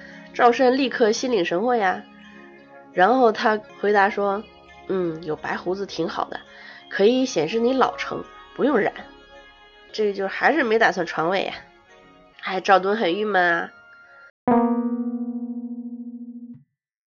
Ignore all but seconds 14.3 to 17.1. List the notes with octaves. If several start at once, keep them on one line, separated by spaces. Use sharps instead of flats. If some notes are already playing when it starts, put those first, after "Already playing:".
A#3 B3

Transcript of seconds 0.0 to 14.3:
赵慎立刻心领神会呀。然后他回答说：“嗯，有白胡子挺好的，可以显示你老成，不用染。”这就还是没打算传位呀。哎，赵敦很郁闷啊。